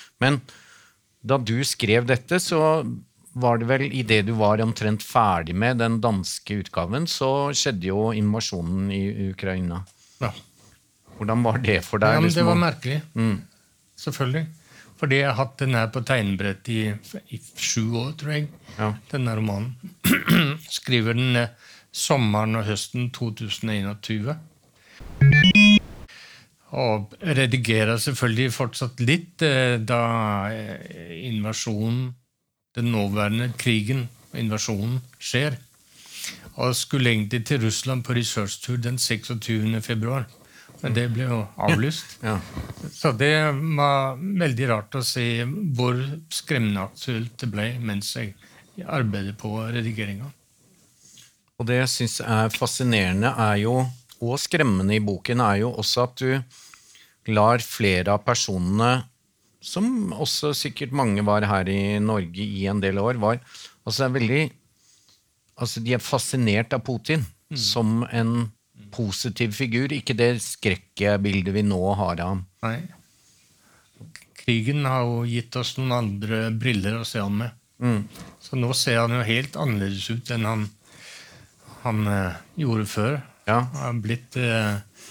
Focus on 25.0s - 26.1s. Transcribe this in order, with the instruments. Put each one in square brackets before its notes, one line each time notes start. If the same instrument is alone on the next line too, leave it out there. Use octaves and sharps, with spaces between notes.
[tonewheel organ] C#3
D3
F#3
G#3